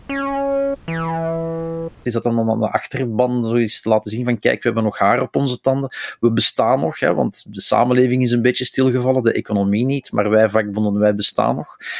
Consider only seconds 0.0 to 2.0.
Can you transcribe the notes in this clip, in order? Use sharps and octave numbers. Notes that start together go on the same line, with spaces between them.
C#4
E3